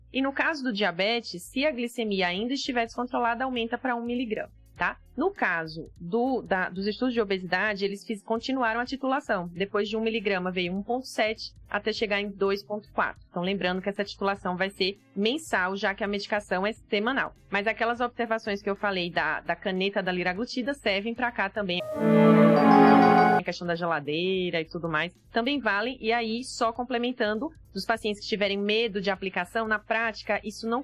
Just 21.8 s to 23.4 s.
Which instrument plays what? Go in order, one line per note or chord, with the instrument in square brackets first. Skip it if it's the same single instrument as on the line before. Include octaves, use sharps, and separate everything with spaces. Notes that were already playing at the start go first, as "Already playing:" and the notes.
Already playing: [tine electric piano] D#5
[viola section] E3 A3 D4
[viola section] F3 A3 C#4 F4 G#4 [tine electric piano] F#5
[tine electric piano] G5
F#5
F#5
F#5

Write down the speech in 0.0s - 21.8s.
E no caso do diabetes, se a glicemia ainda estiver descontrolada, aumenta para 1 miligrama, tá? No caso do, da, dos estudos de obesidade, eles fiz, continuaram a titulação. Depois de 1 miligrama veio 1,7 até chegar em 2,4. Então, lembrando que essa titulação vai ser mensal, já que a medicação é semanal. Mas aquelas observações que eu falei da, da caneta da liraglutida servem para cá também,